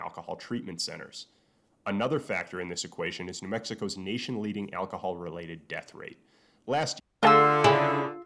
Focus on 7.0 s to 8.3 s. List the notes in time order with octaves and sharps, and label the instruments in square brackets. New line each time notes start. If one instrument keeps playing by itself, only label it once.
[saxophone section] D3 [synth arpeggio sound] A3 G#4 A4 [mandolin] F4 E6
[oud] C#3 E4 [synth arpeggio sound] G#4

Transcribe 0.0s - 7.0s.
alcohol treatment centers. Another factor in this equation is New Mexico's nation leading alcohol related death rate. Last